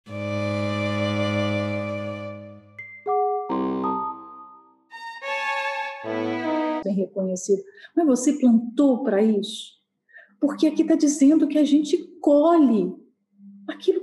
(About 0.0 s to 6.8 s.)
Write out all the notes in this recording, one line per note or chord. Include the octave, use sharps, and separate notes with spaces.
G#2 D5
C7
G#4 F#5 D6
C2 A#5 C6
A5 A#5 D#6
A#5
C#5 G#5 A5
A2 B3 E4
D#4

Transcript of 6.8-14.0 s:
bem reconhecido, mas você plantou para isso? Porque aqui está dizendo que a gente colhe aquilo